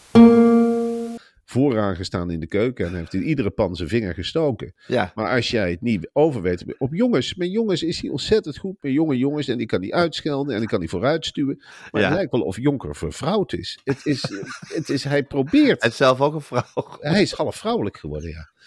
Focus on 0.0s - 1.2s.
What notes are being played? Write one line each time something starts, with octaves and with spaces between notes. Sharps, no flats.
A#3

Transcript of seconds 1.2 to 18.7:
vooraan gestaan in de keuken en heeft in iedere pan zijn vinger gestoken. Ja. Maar als jij het niet over weet, op jongens, met jongens is hij ontzettend goed, met jonge jongens en die kan die uitschelden en die kan die vooruitstuwen. Maar Ja. het lijkt wel of Jonker vervrouwd is. Het is, het is hij probeert. Hij is zelf ook een vrouw. Hij is half vrouwelijk geworden, ja.